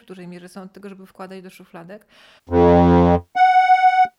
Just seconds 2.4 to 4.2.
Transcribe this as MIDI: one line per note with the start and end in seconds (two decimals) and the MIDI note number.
2.49 3.15 41
3.36 4.04 78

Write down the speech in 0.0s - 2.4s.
w dużej mierze są od tego, żeby wkładać do szufladek,